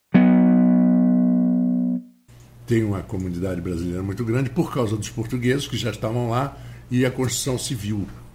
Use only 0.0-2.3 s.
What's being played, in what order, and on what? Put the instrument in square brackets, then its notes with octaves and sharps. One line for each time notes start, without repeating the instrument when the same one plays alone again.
[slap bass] F#3 B3